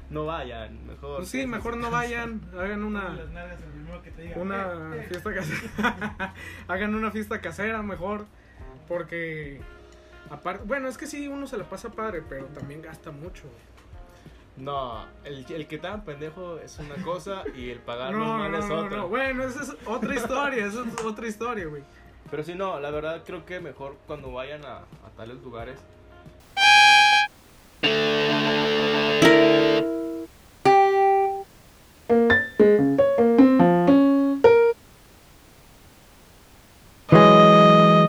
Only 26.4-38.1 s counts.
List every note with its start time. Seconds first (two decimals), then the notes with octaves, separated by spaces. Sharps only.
26.58 G5 G#5
27.84 D3 A3
29.22 E4 A#4
30.65 G4
32.09 A#3
32.30 A6
32.59 G#3
32.79 C#3
32.98 C#5
33.18 A#3
33.38 C4
33.59 F3
33.87 C#4
34.44 A#4
37.12 E3 F#3 G#3 D#5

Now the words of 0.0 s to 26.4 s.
No vayan, mejor. Pues sí, mejor no vayan, hagan una, las nalgas al primero que te diga. una Eh, eh. fiesta casera. hagan una fiesta casera mejor. Porque. Aparte, bueno, es que sí, uno se la pasa padre, pero también gasta mucho. No, el, el que tan pendejo es una cosa y el pagar No, es otra. no. Bueno, esa es otra historia, esa es otra historia, güey. Pero sí, no, la verdad creo que mejor cuando vayan a, a tales lugares,